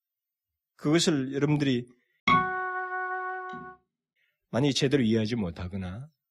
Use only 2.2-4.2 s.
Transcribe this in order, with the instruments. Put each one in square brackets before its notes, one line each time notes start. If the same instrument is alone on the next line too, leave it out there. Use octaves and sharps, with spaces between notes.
[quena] F#4 [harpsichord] C#6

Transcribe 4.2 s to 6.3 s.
만약에 제대로 이해하지 못하거나